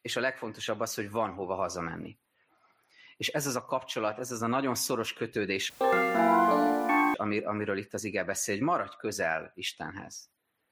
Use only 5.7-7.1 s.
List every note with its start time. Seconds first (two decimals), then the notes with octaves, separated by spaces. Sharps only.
5.81 C4 G4 A#4 A5
5.92 F#3 F5 F6 C7
6.14 A#3 E4 B4 F5 G#5 B5
6.32 F4 F#5
6.48 A3 D4 D5
6.89 D4 G5 A5 C#6 C#7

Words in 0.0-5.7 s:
és a legfontosabb az, hogy van hova hazamenni. És ez az a kapcsolat, ez az a nagyon szoros kötődés,